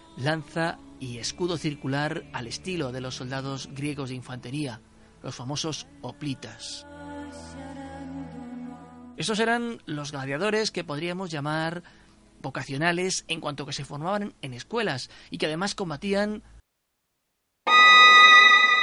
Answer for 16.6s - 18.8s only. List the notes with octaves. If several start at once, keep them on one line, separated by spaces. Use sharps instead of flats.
D#6 B6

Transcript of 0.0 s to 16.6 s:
lanza y escudo circular al estilo de los soldados griegos de infantería, los famosos oplitas. Esos eran los gladiadores que podríamos llamar vocacionales en cuanto que se formaban en escuelas y que además combatían